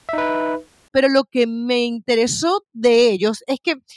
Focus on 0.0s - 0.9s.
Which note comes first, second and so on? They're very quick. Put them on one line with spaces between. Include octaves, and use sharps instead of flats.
E5 D#4 B4